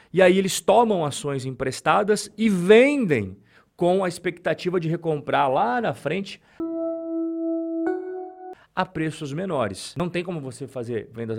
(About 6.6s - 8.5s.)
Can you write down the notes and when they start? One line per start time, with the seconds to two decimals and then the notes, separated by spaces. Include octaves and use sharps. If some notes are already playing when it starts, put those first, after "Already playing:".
Already playing: E4 E5
7.87 F#4 F#5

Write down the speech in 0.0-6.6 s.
e aí eles tomam ações emprestadas e vendem com a expectativa de recomprar lá na frente